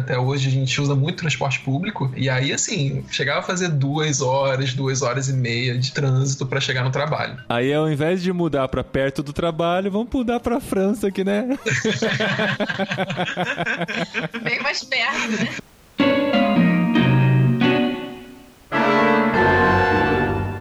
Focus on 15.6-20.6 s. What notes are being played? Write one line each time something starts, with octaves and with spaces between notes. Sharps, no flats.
C#4 D4 B4 C#5
G#3 B3 C#5 F5
F3 A#3 D#4
C3 F#3 A#3 D#4
B3 C#4 D4 F#4
C#3 A3 A#3 D4 E4
G1 F#2 B2 A#3 C5 A5
G1 D#2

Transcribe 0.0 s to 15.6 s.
Até hoje a gente usa muito transporte público. E aí, assim, chegava a fazer duas horas, duas horas e meia de trânsito para chegar no trabalho. Aí, ao invés de mudar para perto do trabalho, vamos mudar para França aqui, né? Bem mais perto, né?